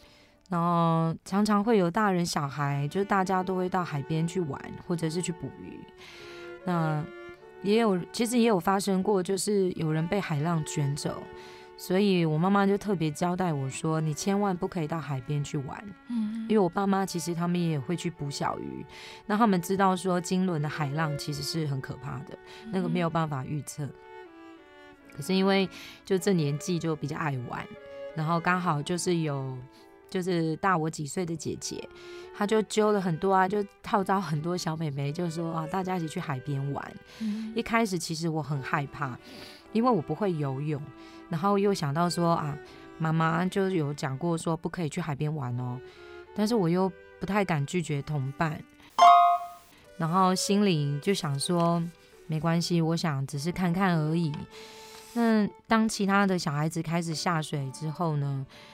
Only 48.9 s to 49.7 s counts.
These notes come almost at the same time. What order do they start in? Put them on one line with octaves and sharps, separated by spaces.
C6 F5 C#6 D#6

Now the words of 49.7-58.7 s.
然后心里就想说没关系，我想只是看看而已。那当其他的小孩子开始下水之后呢，